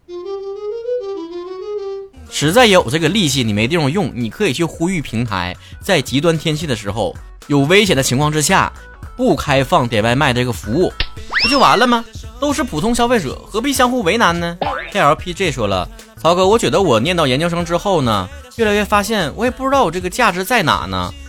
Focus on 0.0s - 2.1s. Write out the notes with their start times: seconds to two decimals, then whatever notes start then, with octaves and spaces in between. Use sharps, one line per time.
0.08 F4
0.24 G4
0.39 G4
0.55 G#4
0.70 A#4
0.84 B4
0.99 G4
1.15 E4
1.30 F4
1.45 F#4
1.60 G#4
1.76 G4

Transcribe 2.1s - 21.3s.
实在有这个力气，你没地方用，你可以去呼吁平台，在极端天气的时候，有危险的情况之下，不开放点外卖这个服务，不就完了吗？都是普通消费者，何必相互为难呢？KLPJ 说了，曹哥，我觉得我念到研究生之后呢，越来越发现，我也不知道我这个价值在哪呢。